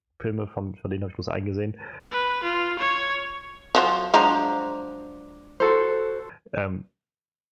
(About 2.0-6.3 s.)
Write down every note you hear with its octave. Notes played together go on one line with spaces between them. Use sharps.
B4
F4
C#5
F3 F#3 C5
F3 F#3 G#3 D4 C5 A#5
F#4 A4 C5